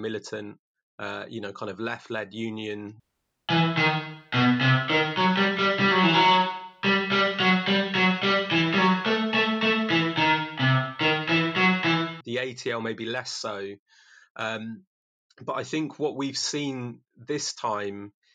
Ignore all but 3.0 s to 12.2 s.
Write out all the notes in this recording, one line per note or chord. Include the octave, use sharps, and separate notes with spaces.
E3
D#3
B2
C3
D#3
F#3
G3
G3
G3
F#3
E3
F#3
G3
G3
F#3
G3
F#3
G3
E3
G3
F#3
A3
A3
A3
E3
D#3
C3
D#3
E3
F#3
E3